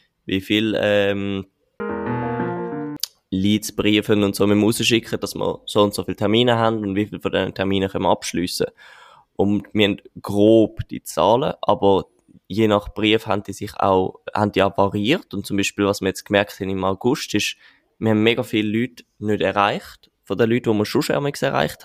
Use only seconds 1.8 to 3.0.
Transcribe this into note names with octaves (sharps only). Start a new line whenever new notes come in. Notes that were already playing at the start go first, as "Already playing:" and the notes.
Already playing: G#3 A#4
E2
B2
A#3
F3
A#3
D3